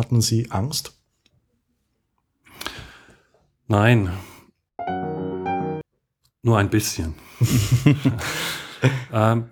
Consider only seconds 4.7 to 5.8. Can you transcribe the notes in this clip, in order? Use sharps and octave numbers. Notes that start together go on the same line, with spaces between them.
F5
F#2 F#5
D#3
F#2
F#3
F#2 G5
D#3